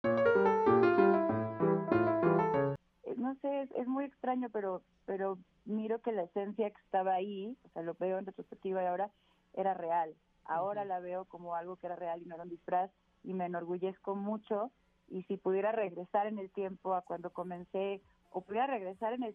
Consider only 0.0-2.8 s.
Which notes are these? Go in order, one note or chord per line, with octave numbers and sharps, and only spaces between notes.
A#2 C#5
C#5
A#4
G3
A4
A#2 G4
F4
G3 F4
E4
A2
E3 G3
E4
A2 F4
E4
E3 G3 F4
A4
C#3 C#5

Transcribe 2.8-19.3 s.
eh, no sé, es, es muy extraño, pero, pero miro que la esencia que estaba ahí, o sea, lo veo en retrospectiva y ahora, era real. Ahora la veo como algo que era real y no era un disfraz y me enorgullezco mucho. Y si pudiera regresar en el tiempo a cuando comencé o pudiera regresar en el